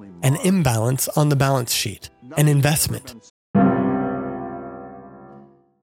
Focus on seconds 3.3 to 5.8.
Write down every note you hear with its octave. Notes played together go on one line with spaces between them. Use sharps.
C#2 G2 C3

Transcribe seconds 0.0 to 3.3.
an imbalance on the balance sheet, an investment,